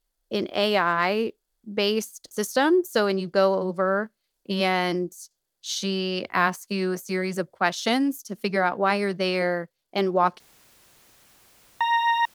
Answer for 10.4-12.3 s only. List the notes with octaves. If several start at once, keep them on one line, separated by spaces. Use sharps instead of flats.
A#5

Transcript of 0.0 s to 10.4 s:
an AI based system. So when you go over and she asks you a series of questions to figure out why you're there and walk